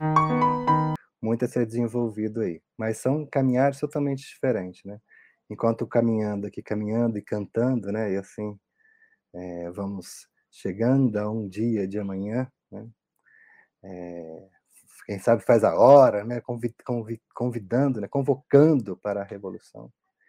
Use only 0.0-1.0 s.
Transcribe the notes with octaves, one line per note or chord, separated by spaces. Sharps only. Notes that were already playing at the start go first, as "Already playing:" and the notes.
Already playing: D#3
C#6
B3
B5
D#3 B5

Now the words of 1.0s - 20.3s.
muito a ser desenvolvido aí. Mas são caminhadas totalmente diferentes, né? enquanto caminhando aqui, caminhando e cantando, né? E assim, é, vamos chegando a um dia de amanhã, né? É, quem sabe faz a hora, né? convidando, né? convocando para a revolução.